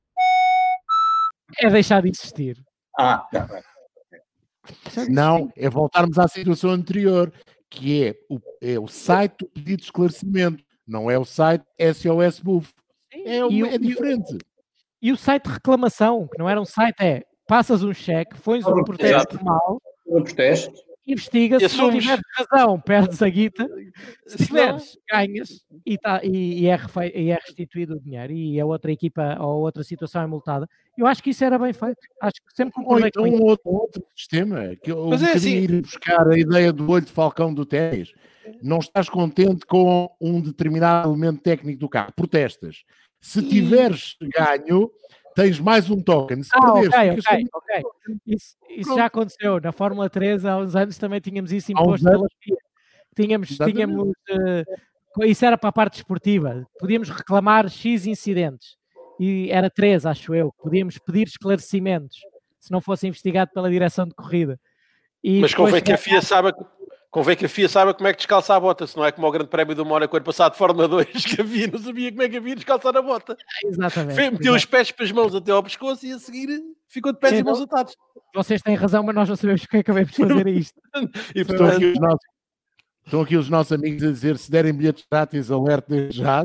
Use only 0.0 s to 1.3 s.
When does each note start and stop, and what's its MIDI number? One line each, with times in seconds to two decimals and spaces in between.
0.18 0.73 78
0.90 1.26 88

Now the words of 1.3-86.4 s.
É deixar de existir. Ah, tá bem. Não, é voltarmos à situação anterior, que é o, é o site do pedido de esclarecimento, não é o site SOS Buff. É, é diferente. E o site de reclamação, que não era um site, é passas um cheque, pões um protesto mal. Um protesto investiga, se não tiveres razão, perdes a guita, se tiveres, ganhas e, tá, e, e, é refe... e, é restituído o dinheiro e a outra equipa ou outra situação é multada. Eu acho que isso era bem feito. Acho que sempre concordei então, com um outro, outro sistema, que eu Mas é assim... ir buscar a ideia do olho de falcão do ténis. Não estás contente com um determinado elemento técnico do carro, protestas. Se tiveres ganho, tens mais um token. Se ah, perderes, ok, ok, ok. Isso, isso já aconteceu. Na Fórmula 3, há uns anos também tínhamos isso imposto pela FIA. Tínhamos, tínhamos uh, isso era para a parte esportiva. Podíamos reclamar X incidentes. E era três, acho eu. Podíamos pedir esclarecimentos se não fosse investigado pela direção de corrida. E Mas convém que a FIA saiba Convém que a FIA saiba como é que descalça a bota, se não é como o Grande Prémio do Mónaco ano passado de Fórmula 2, que a FIA não sabia como é que havia descalçar a bota. Exatamente. Fê, meteu os pés para as mãos até ao pescoço e a seguir ficou de pés e mãos atados. Vocês têm razão, mas nós não sabemos o que é que acabamos de fazer isto. e, portanto, estão, aqui os nossos, estão aqui os nossos amigos a dizer: se derem bilhetes grátis, alerta já.